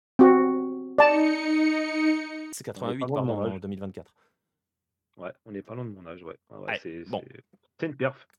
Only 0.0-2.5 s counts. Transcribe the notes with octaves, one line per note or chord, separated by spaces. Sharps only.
C4 F#4
D#4 D5 A5 C#7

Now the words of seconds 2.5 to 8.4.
88 pardon, en 2024. Ouais, on n'est pas loin de mon âge, ouais. c'est bon. une perf.